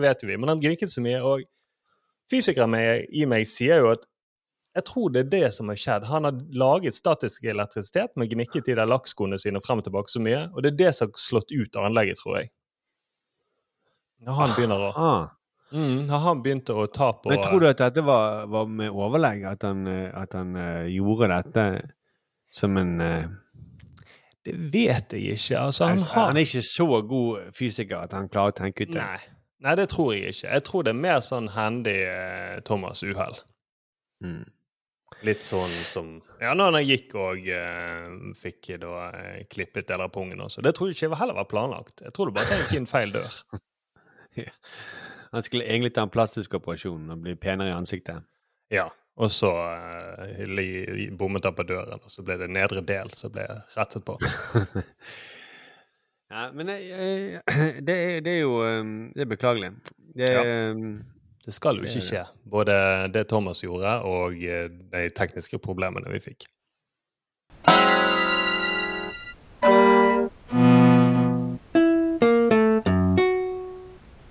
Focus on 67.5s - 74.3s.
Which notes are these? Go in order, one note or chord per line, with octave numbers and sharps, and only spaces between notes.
F#3 G#3 C4 E4 F#5 F6 B6
G3 A#3 D5 B5
B2 F3 B3
E4
A#3
A3
F#2
F#4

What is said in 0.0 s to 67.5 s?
vet vi, men han gnikket så mye. og Fysikeren i meg sier jo at jeg tror det er det som har skjedd. Han har laget statisk elektrisitet men gnikket de der lakkskoene sine frem og tilbake så mye, og det er det som har slått ut anlegget, tror jeg. Når han begynner å. Mm, han begynte å ta på Men tror du at dette var, var med overlegg? At han, eh, at han uh, gjorde dette som en uh, Det vet jeg ikke. Altså, han han, har er ikke så god fysiker at han klarer å tenke ut det. Nei. Nei, det tror jeg ikke. Jeg tror det er mer sånn handy uh, Thomas uhell. Mm. Litt sånn som Ja, når han gikk og fikk da klippet deler av pungen også. Det tror jeg ikke heller var planlagt. Jeg tror det bare gikk inn feil dør. Han skulle egentlig ta en plastisk operasjon og bli penere i ansiktet. Ja. Og så uh, bommet han på døren, og så ble det nedre del som ble rettet på. Ja, men det, er, det er jo eh, Det er beklagelig. Det, Ja. eh, Det skal jo ikke skje. Både det Thomas gjorde, og eh, de tekniske problemene vi fikk.